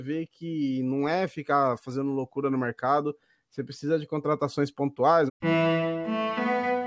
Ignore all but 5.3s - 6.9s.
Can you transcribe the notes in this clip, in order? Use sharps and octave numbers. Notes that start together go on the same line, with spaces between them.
E3
A3
B3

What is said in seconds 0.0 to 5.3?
vê que não é ficar fazendo loucura no mercado, você precisa de contratações pontuais.